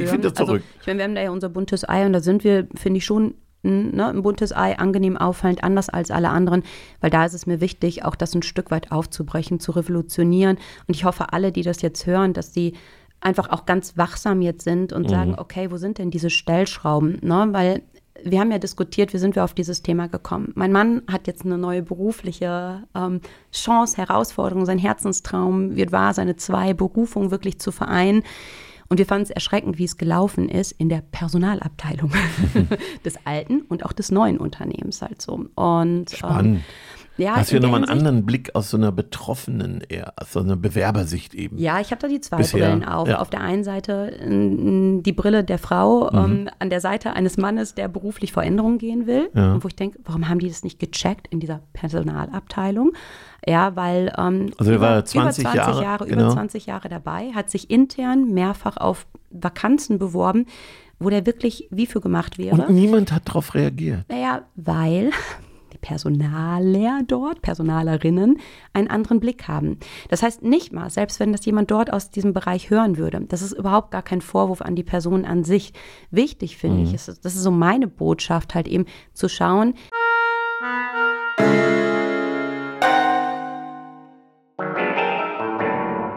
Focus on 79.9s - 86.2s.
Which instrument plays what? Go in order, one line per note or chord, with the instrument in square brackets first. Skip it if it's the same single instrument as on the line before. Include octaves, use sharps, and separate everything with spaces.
[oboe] A#4
B3
A#4
[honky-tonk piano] C#3 G#3 [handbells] F4 A4 E5
[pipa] D#3 C4 F#5
[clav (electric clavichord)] D#3 F#3
F3 F#3 G#3 B3 D4
G#4 A#4 E5 G5 A5
D#4 E5
A2
G1 C#2 A2 F#3 A#3 D4